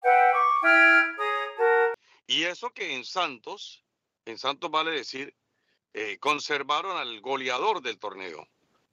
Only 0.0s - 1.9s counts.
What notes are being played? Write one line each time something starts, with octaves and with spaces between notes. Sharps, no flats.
B4 E5 F#5 G5
C#6 D6
E4 G5 F6 G#6
G#4 C#5 A#5 D#6
F#4 A#4 A5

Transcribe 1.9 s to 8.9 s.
Y eso que en Santos, en Santos vale decir, eh, conservaron al goleador del torneo.